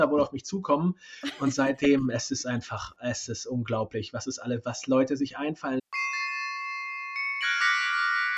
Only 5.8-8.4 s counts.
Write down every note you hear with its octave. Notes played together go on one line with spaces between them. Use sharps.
C#6 C7 D#7
A6
C#7
F6 F#6 G#6 A#6 D7 F#7
D6 F#6 A#6 B6 C#7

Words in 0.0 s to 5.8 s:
da wohl auf mich zukommen? Und seitdem, es ist einfach, es ist unglaublich, was ist alle, was Leute sich einfallen